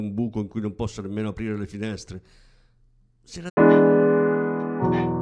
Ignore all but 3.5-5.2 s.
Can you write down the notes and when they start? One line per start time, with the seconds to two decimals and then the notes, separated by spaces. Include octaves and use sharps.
3.57 E3 G#3 B3 D4
4.80 E2 B2 F#3